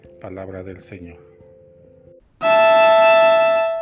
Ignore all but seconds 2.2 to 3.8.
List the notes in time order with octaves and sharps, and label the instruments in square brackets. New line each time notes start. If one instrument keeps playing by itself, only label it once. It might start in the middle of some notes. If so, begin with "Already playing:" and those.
[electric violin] E5 A5